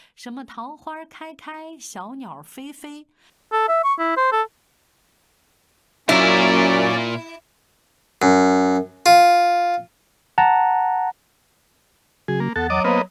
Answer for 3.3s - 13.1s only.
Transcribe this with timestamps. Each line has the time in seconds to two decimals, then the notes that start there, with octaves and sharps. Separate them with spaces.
3.52 A4
3.68 E5
3.84 C#6
3.99 E4
4.17 C5
4.32 A4
6.09 F#2 A#2 C#4 E4 A#4 D5
8.22 F#2
9.06 F4
10.38 F#5 A5 A#5
12.28 C#3 F#3 G#4
12.40 A#3
12.56 E2 B3 A4 F#5 A6
12.70 F#3 D#5 D6
12.85 A#3 B3 B4 C5 D#5 F5